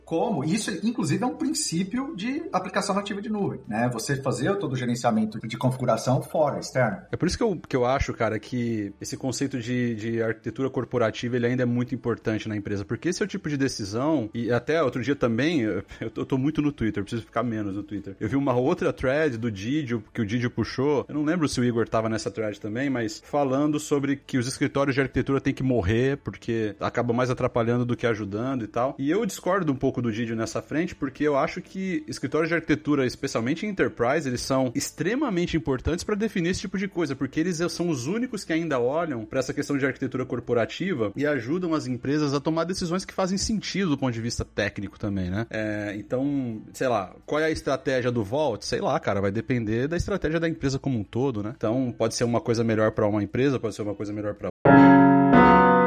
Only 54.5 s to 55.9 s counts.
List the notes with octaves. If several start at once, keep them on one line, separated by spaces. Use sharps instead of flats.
C#3 F#3 C#4
F#3 B3 F4 B4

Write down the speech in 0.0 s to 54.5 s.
Como? Isso, inclusive, é um princípio de aplicação nativa de nuvem, né? Você fazer todo o gerenciamento de configuração fora, externo. É por isso que eu, que eu acho, cara, que esse conceito de, de arquitetura corporativa, ele ainda é muito importante na empresa, porque esse é o tipo de decisão, e até outro dia também, eu, eu tô muito no Twitter, preciso ficar menos no Twitter. Eu vi uma outra thread do Didio, que o Didio puxou, eu não lembro se o Igor tava nessa thread também, mas falando sobre que os escritórios de arquitetura têm que morrer, porque acaba mais atrapalhando do que ajudando e tal. E eu discordo um pouco do Didio nessa frente, porque eu acho que escritórios de arquitetura, especialmente em enterprise, eles são extremamente importantes para definir esse tipo de coisa, porque eles são os únicos que ainda olham para essa questão de arquitetura corporativa e ajudam as empresas a tomar decisões que fazem sentido do ponto de vista técnico também, né? É, então, sei lá, qual é a estratégia do Vault? Sei lá, cara, vai depender da estratégia da empresa como um todo, né? Então, pode ser uma coisa melhor para uma empresa, pode ser uma coisa melhor para